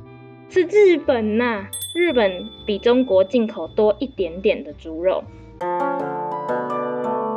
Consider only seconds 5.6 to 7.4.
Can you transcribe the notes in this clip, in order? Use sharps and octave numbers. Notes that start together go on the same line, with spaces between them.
F3
C#4
D3
B5
B2
D5
A3